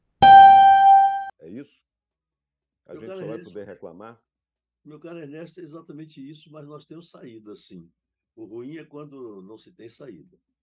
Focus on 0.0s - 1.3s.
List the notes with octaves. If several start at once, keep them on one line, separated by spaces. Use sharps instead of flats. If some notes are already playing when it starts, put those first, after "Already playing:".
G5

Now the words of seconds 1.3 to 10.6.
É isso? A meu gente só vai poder reclamar? Meu caro Ernesto, é exatamente isso, mas nós temos saída, sim. O ruim é quando não se tem saída.